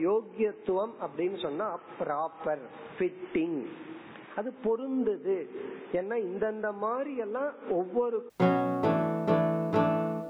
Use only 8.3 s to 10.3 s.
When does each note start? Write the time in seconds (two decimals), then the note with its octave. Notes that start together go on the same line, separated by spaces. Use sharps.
8.40 B2 F#3 C#4 F#4
8.83 E3 A3 D4
9.27 E3 A3 D4
9.73 E3 A3 D4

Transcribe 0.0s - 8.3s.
யோகியத்துவம் அப்படின்னு சொன்னா ப்ராப்பர் ஃபிட்டிங் அது பொருந்தது. ஏன்னா இந்தந்த மாதிரி எல்லாம் ஒவ்வொரு